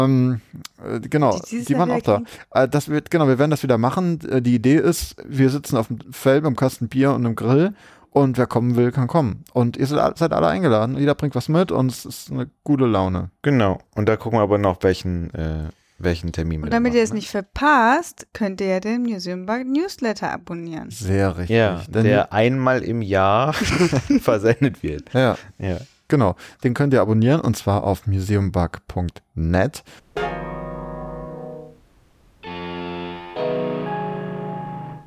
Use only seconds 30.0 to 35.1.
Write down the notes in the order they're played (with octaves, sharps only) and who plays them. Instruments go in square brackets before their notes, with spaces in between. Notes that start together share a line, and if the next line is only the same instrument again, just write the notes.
[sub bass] G1 [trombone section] D#3 B3 [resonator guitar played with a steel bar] F3 F#3 C#5 [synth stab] G#4 F5
[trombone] F2 [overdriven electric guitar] F4 A4
[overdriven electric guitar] C2 D#3 [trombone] F#3 [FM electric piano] B3 D#4 [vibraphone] G#4 E5
[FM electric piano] G#5